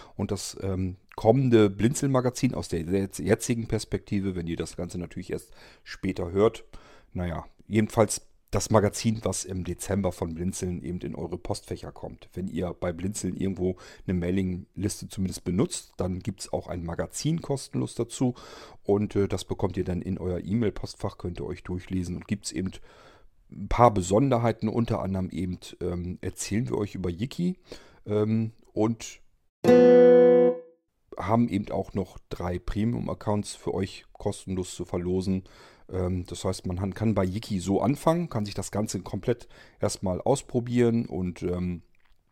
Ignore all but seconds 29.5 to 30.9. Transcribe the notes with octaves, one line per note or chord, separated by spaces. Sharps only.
F3 B3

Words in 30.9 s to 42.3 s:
haben eben auch noch drei Premium-Accounts für euch kostenlos zu verlosen. Ähm, das heißt, man kann bei Yiki so anfangen, kann sich das Ganze komplett erstmal ausprobieren und ähm,